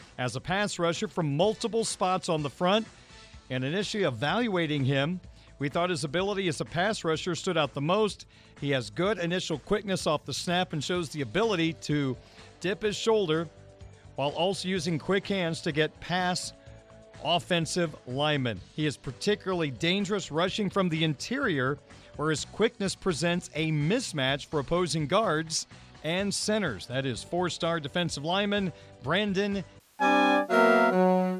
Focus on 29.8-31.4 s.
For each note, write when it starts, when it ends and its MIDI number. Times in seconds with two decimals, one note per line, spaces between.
30.01 30.39 55
30.01 30.39 60
30.01 30.39 62
30.01 30.39 74
30.01 30.39 80
30.50 30.89 54
30.50 30.89 58
30.50 30.89 59
30.50 30.89 70
30.50 30.89 76
30.50 30.89 77
30.92 31.35 54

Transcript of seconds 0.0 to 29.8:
as a pass rusher from multiple spots on the front. And initially evaluating him, we thought his ability as a pass rusher stood out the most. He has good initial quickness off the snap and shows the ability to dip his shoulder while also using quick hands to get past offensive lineman. He is particularly dangerous rushing from the interior, where his quickness presents a mismatch for opposing guards and centers. That is four star defensive lineman Brandon